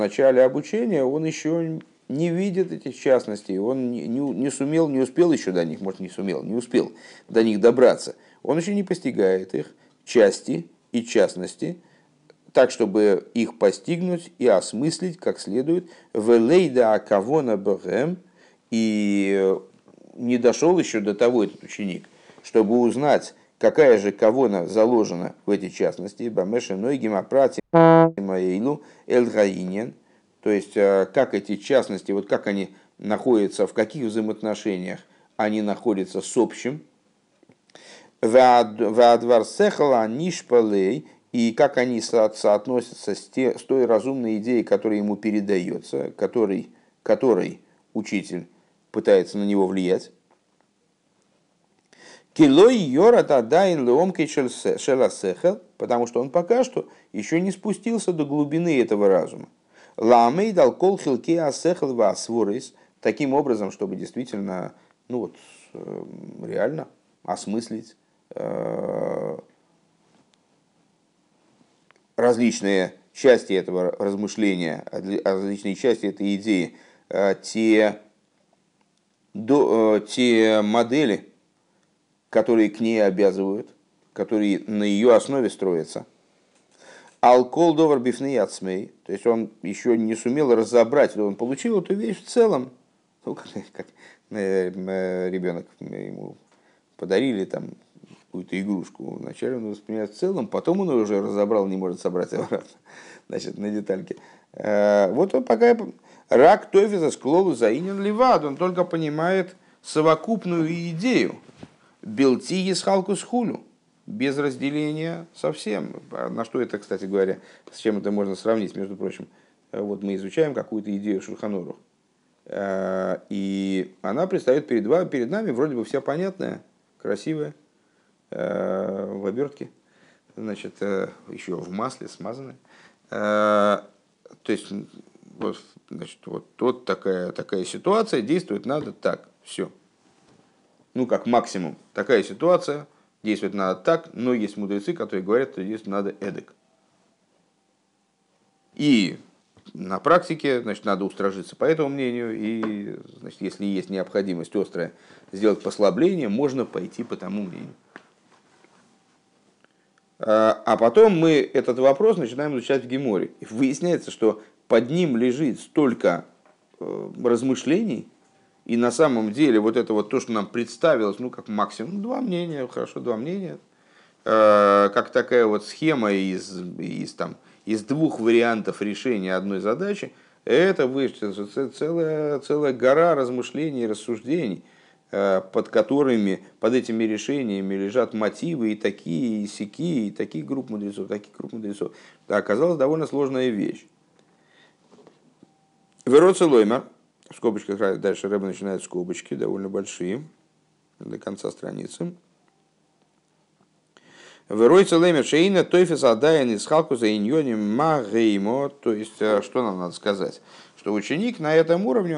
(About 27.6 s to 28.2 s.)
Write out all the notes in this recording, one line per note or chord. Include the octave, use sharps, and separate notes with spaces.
E3